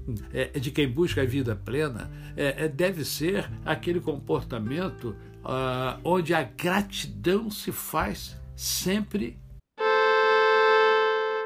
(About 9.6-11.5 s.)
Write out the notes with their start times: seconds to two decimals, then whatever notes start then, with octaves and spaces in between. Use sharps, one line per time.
9.80 A4 C5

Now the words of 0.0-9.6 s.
é, de quem busca a vida plena é, é deve ser aquele comportamento ah, onde a gratidão se faz sempre